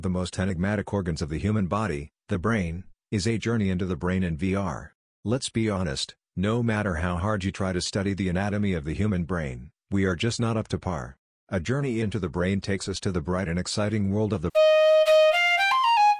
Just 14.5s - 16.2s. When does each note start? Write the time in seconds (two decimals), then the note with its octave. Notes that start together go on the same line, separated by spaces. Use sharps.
14.55 D#5
15.06 D#5
15.33 F5
15.58 G5
15.71 C6
15.84 A#5
15.97 G#5